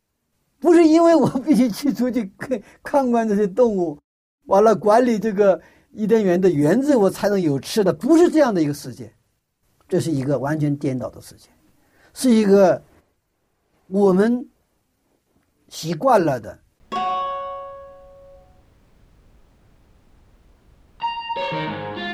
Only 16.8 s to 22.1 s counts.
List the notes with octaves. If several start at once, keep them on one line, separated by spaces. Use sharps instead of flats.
C#5 F#5
A#5
C5 C#5
D#3 A#4
G#2
F4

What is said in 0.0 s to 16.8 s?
不是因为我必须去出去看看管这些动物，完了管理这个伊甸园的园子，我才能有吃的。不是这样的一个世界，这是一个完全颠倒的世界，是一个我们习惯了的，